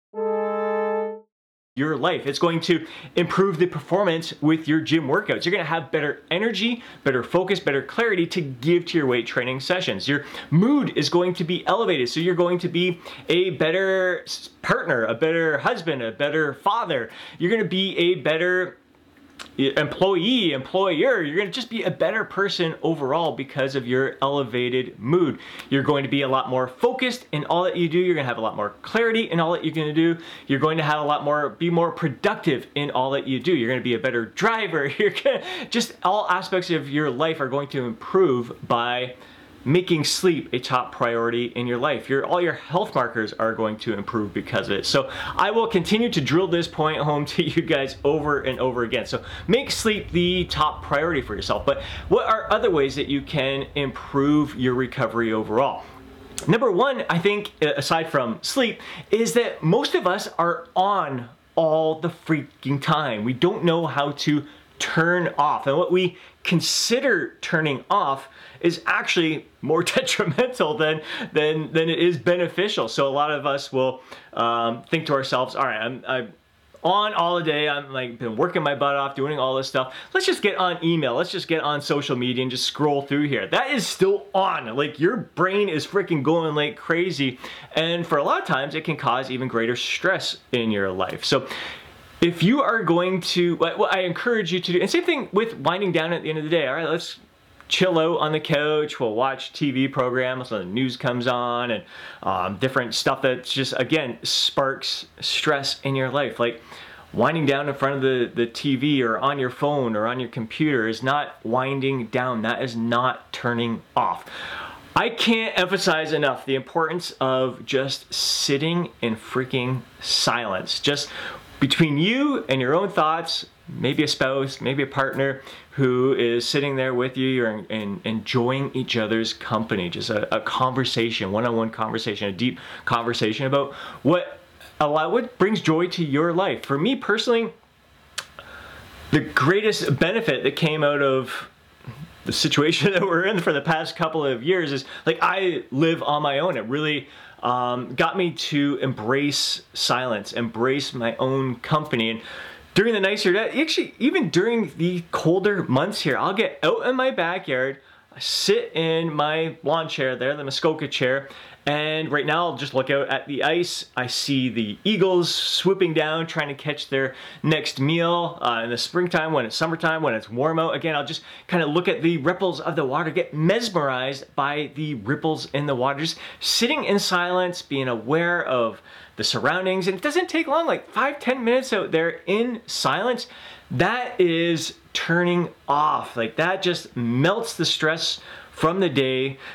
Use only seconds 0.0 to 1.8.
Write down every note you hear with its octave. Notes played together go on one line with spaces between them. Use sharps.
G#3 A4